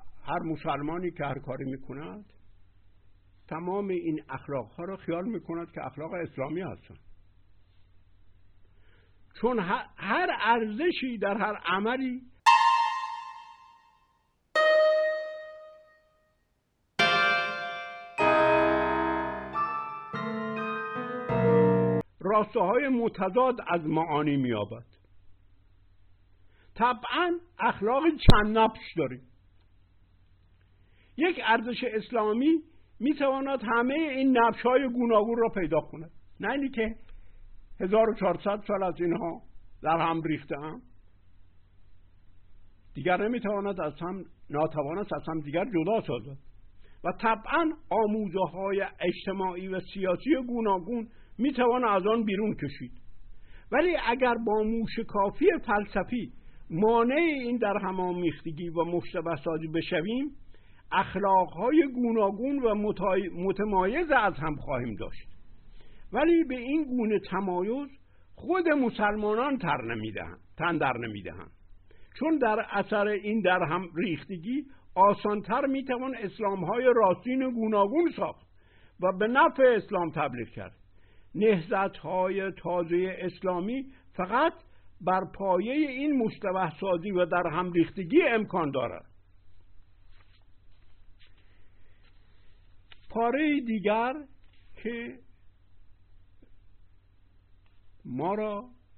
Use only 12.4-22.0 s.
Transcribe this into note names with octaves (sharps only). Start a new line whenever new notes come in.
A5 A#5 C6
D#5
C5 D5 F5
C2 E4 G#4 D#5 A#5 D#7
A5 D6 E6
A3 C6 F6 A#6
D#6 G6 A#6 D#7
B3
B1 A#3 E5 A#5
D4